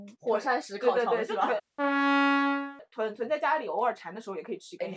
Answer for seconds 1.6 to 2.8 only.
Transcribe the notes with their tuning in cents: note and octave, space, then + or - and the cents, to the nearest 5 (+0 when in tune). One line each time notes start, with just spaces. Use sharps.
C#4 +15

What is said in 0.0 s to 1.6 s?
火山石烤肠是吧？